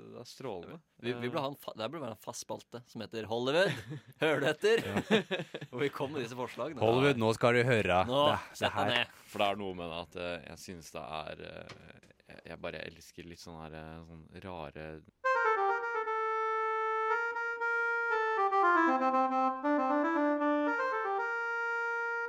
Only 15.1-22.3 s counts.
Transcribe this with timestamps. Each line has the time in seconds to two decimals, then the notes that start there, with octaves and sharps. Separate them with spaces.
15.25 C5
15.35 A#4
15.45 A4
15.56 G4
15.69 A#4
15.82 A#4
15.94 A4
16.06 A4
17.10 A#4
17.35 A#4
17.60 A#4
18.11 A4
18.37 G4
18.51 G4
18.62 F4
18.76 E4
18.87 C4
19.00 C4
19.13 C4
19.30 C4
19.64 D4
19.78 C4
19.89 D4
20.03 E4
20.15 D4
20.40 D4
20.67 A#4
20.79 C5
20.92 A4
21.04 G4
21.18 A#4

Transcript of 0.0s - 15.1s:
Det er strålende. Vi, vi burde ha en fa det burde være en fast spalte som heter Hollywood. Hører du etter? Hvor vi kommer med disse forslagene. Hollywood, nå skal du høre. Nå, det, det her. ned. For det er noe med det at eh, jeg syns det er eh, jeg- Jeg bare elsker litt sånne her, eh, sånn rare,